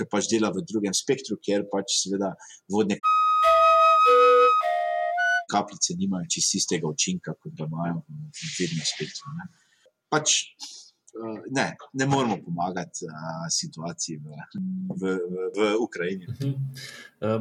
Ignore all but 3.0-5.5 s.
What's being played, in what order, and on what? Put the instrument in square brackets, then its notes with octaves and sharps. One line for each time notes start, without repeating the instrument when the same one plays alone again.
[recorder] D#6
[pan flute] E5
B4
[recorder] D#5 [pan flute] F5
[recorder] F#6